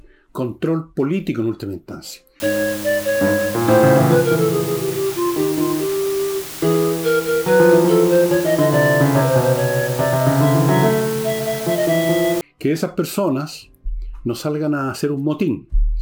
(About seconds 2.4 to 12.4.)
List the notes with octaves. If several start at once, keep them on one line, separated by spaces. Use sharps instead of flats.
G#2 C#5
D5
C#5
G2
G#2
A#2
A2 C5
C#3
E3
F3 B4
A#4
E3
A4
G#4
G#4
G4
G4
F4
D#3 G4
D#3 F4
G4
E3 G#4
A#4
A#4
F#3 B4
F3
E3
F3 A4
C5
F3 C#5
E3 D#5
D3 D#5
C3 D5
C#3
C3 C#5
B4
C5
B2
C5
C#5
C3 D5
C3
D#5
C#3
D3 E5
E3
F#3 E5
A3
E5
E5
F3 E5
D#5
E3 E5
F3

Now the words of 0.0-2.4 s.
control político en última instancia.